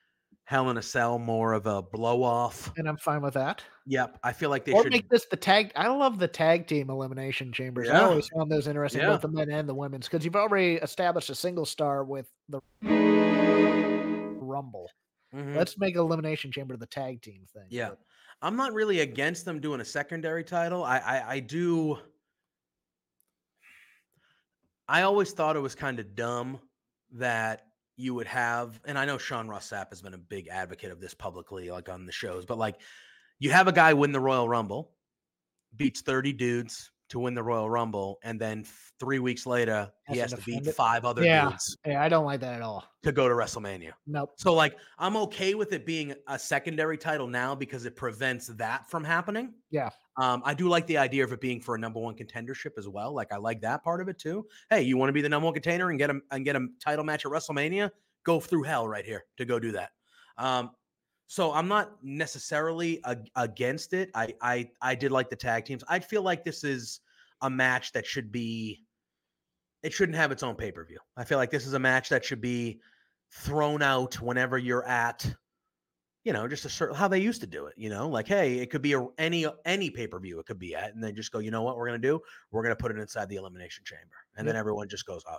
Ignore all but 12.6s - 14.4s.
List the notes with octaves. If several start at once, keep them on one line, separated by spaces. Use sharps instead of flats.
F3 A3 D4 D#4 G#4 B4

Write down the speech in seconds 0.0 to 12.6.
Hell in a Cell more of a blow off. And I'm fine with that. Yep, I feel like they Or should. make this the tag. I love the tag team elimination chambers. I Yeah. always found those interesting, Yeah. both the men and the women's, because you've already established a single star with the